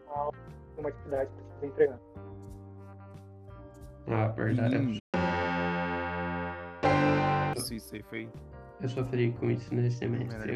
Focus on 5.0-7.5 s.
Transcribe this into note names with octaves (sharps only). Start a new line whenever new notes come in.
F2
G1 D3 C5 G5 C7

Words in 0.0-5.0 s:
uma atividade para você entregar. Ah, verdade.